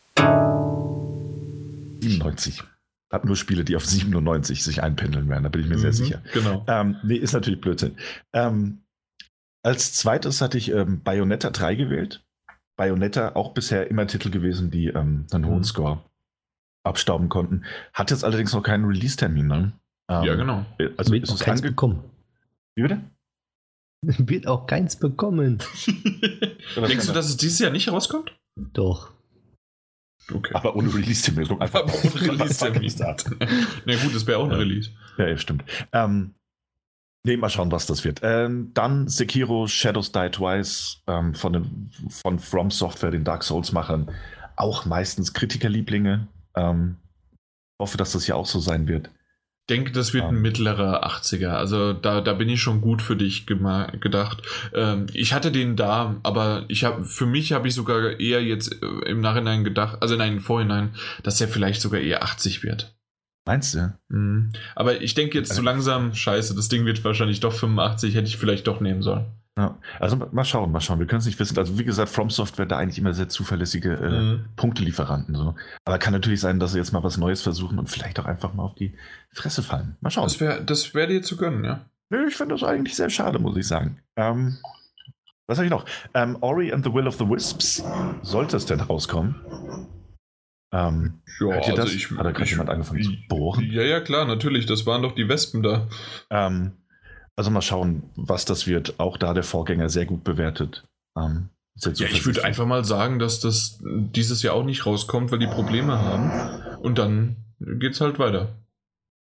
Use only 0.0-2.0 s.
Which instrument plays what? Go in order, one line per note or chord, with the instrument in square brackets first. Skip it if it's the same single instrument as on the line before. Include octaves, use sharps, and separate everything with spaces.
[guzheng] F#2 A2 D3 D#4 E4 G#4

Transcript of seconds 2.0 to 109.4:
97. Hat nur Spiele, die auf 97 sich einpendeln werden, da bin ich mir sehr Mhm, sicher. Genau. Ähm, nee, ist natürlich Blödsinn. Ähm, als zweites hatte ich ähm, Bayonetta 3 gewählt. Bayonetta auch bisher immer Titel gewesen, die ähm, einen hohen Mhm. Score abstauben konnten. Hat jetzt allerdings noch keinen Release-Termin. Ne? Ähm, ja, genau. Also wird ist es keins ange bekommen. Wie bitte? Wird auch keins bekommen. Denkst du, dass es dieses Jahr nicht rauskommt? Doch. Okay. Aber ohne Release-Termin. Einfach Aber ohne Release-Termin. Na gut, das wäre auch ein Ja. Release. Ja, ja, stimmt. Ähm, nee, mal schauen, was das wird. Ähm, dann Sekiro Shadows Die Twice ähm, von, den, von From Software, den Dark Souls-Machern. Auch meistens Kritikerlieblinge. Ähm, hoffe, dass das ja auch so sein wird. Denke, das wird ein Ähm. mittlerer 80er. Also da, da bin ich schon gut für dich gedacht. Ähm, ich hatte den da, aber ich habe für mich habe ich sogar eher jetzt äh, im Nachhinein gedacht, also nein, im Vorhinein, dass der vielleicht sogar eher 80 wird. Meinst du? Mhm. Aber ich denke jetzt so langsam, scheiße, das Ding wird wahrscheinlich doch 85, hätte ich vielleicht doch nehmen sollen. Ja. Also mal schauen, mal schauen. Wir können es nicht wissen. Also wie gesagt, From Software da eigentlich immer sehr zuverlässige äh, Mhm. Punktelieferanten. So. Aber kann natürlich sein, dass sie jetzt mal was Neues versuchen und vielleicht auch einfach mal auf die Fresse fallen. Mal schauen. Das wäre das wär dir zu gönnen, ja. Nö, ich finde das eigentlich sehr schade, muss ich sagen. Ähm, was habe ich noch? Ähm, Ori and the Will of the Wisps. Sollte es denn rauskommen? Ähm, Ja, ihr das? also ich, Hat da gerade jemand angefangen zu bohren? Ja, ja, klar, natürlich. Das waren doch die Wespen da. Ähm, also mal schauen, was das wird. Auch da der Vorgänger sehr gut bewertet. Ähm, sehr Ja, ich würde einfach mal sagen, dass das dieses Jahr auch nicht rauskommt, weil die Probleme haben. Und dann geht's halt weiter.